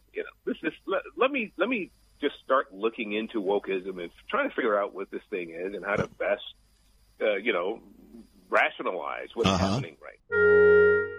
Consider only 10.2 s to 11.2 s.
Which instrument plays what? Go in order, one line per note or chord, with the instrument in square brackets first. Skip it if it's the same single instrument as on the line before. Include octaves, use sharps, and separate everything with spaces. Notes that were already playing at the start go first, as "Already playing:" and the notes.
[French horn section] F#2 G#4 [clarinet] A#4